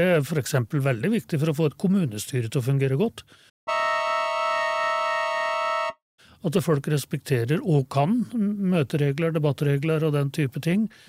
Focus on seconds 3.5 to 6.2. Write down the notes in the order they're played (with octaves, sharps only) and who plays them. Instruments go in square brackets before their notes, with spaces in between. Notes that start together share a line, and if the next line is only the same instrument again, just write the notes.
[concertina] D#5 E5 A#5 C#6 E6